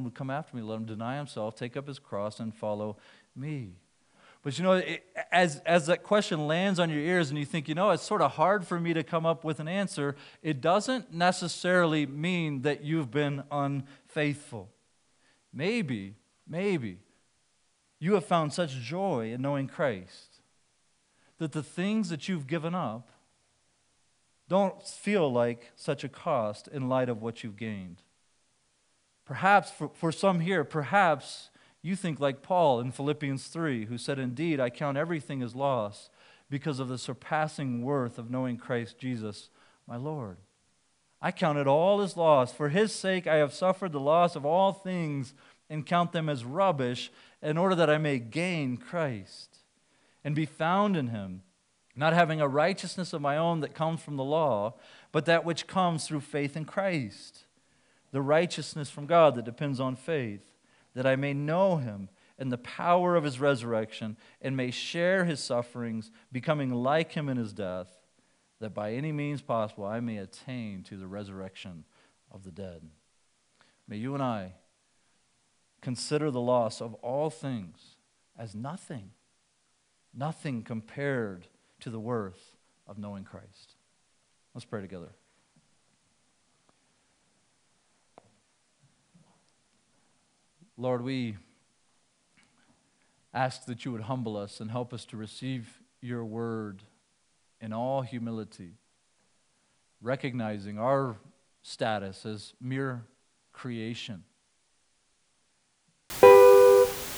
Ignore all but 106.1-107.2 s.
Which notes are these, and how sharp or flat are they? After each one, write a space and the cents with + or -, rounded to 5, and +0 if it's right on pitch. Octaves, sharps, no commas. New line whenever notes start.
G4 +20 B4 +5